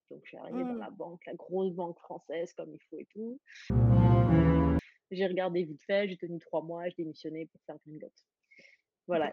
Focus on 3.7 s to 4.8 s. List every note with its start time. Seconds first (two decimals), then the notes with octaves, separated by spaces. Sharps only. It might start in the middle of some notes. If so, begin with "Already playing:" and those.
Already playing: C2 A#2
3.89 F3
4.28 D#2 C#3 E3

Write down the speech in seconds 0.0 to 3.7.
Donc, je suis arrivée dans mmh. la banque, la grosse banque française, comme il faut et tout.